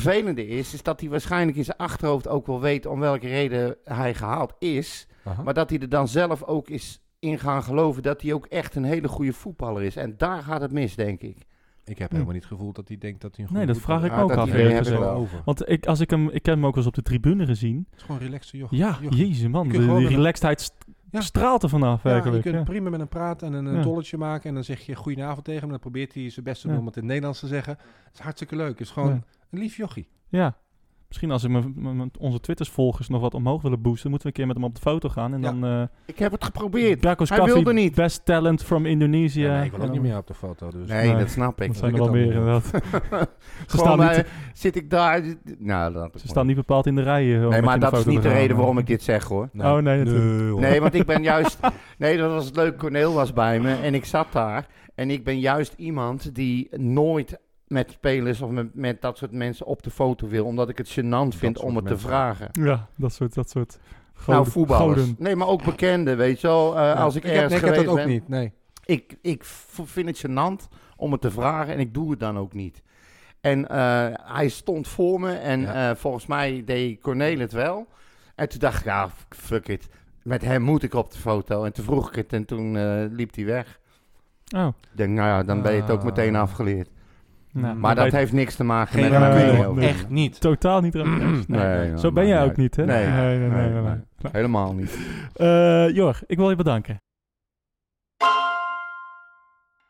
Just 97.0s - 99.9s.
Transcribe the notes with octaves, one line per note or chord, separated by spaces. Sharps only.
F5 C6 E6 F6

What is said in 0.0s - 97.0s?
vervelende is, is dat hij waarschijnlijk in zijn achterhoofd ook wel weet om welke reden hij gehaald is. Aha. Maar dat hij er dan zelf ook is in gaan geloven dat hij ook echt een hele goede voetballer is. En daar gaat het mis, denk ik. Ik heb hm. helemaal niet het gevoel dat hij denkt dat hij een Nee, dat vraag ik ook af. Over. Want ik, als ik hem, ik heb hem ook eens op de tribune gezien. Het is gewoon relaxed joch. Ja, jochie. jezus man. De, de relaxedheid ja. straalt er vanaf ja, Je kunt prima met hem praten en een, een dolletje maken. En dan zeg je goedenavond tegen hem. En dan probeert hij zijn best te doen om het in het Nederlands te zeggen. Het is hartstikke leuk. Het is gewoon een lief jochie. Ja, Misschien als ik met onze Twitters-volgers nog wat omhoog willen boosten, moeten we een keer met hem op de foto gaan. En ja. dan, uh, ik heb het geprobeerd. Hij Coffee, wilde niet. Best talent from Indonesië. Ja, nee, ik wil ook niet meer op de foto. Dus. Nee, nee, dat snap ik. Dat zijn er wel meer inderdaad. Ze staan niet, zit ik daar... Nou, dat ze staan niet bepaald in de rij. nee, maar dat is niet de reden waarom ik dit zeg hoor. Nee. Oh nee, nee, nee, want ik ben juist... Nee, dat was het leuk. Corneel was bij me en ik zat daar. En ik ben juist iemand die nooit met spelers of met, met, dat soort mensen op de foto wil. Omdat ik het gênant vind om het te vragen. Ja, dat soort, dat soort Nou, voetballers. Goden. Nee, maar ook bekenden, weet je wel. Uh, ja, als ik, ik ergens heb, nee, ik heb dat ook ben, niet, nee. Ik, ik vind het gênant om het te vragen en ik doe het dan ook niet. En uh, hij stond voor me en ja. uh, volgens mij deed Cornel het wel. En toen dacht ik, ja, fuck it. Met hem moet ik op de foto. En toen vroeg ik het en toen liep hij weg. Oh. Ik denk, nou ja, dan ben je het ook meteen afgeleerd. Nou, maar dat heeft niks te maken Geen met. Nee, echt niet. Totaal niet Ramiro. Nee, nee, Zo ben jij ook niet, hè? Nee, nee, nee, nee, helemaal niet. Uh, Jor, ik wil je bedanken.